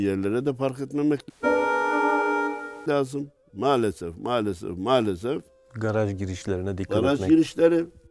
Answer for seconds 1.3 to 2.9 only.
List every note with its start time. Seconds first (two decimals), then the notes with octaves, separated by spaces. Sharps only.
1.43 B3 D4 G#4 A#4 D5 A#5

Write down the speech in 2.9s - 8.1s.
lazım. Maalesef, maalesef, maalesef Garaj girişlerine dikkat Garaj etmek. girişleri